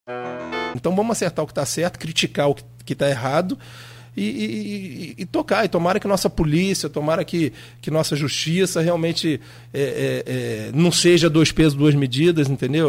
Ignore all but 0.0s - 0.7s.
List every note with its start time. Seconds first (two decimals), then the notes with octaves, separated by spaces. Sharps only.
0.09 B2
0.23 E2
0.38 E2
0.53 B3 F4 A4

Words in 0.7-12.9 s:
Então vamos acertar o que está certo, criticar o que está errado e, e, e, tocar. E tomara que nossa polícia, tomara que, que nossa justiça realmente é, é, é, não seja dois pesos, duas medidas, entendeu?